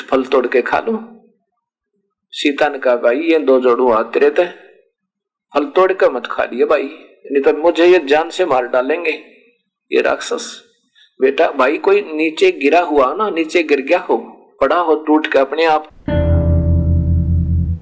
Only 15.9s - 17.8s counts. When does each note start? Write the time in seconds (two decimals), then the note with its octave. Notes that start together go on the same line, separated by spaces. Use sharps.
16.08 F1 E2 D4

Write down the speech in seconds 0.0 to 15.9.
फल तोड़ के खा लू? सीता ने कहा, भाई, ये दो जोड़ू हाथ तेरे थे फल तोड़ कर मत खा लिए भाई, नहीं तो मुझे ये जान से मार डालेंगे। ये राक्षस, बेटा, भाई, कोई नीचे गिरा हुआ ना, नीचे गिर गया हो, पड़ा हो, टूट के अपने आप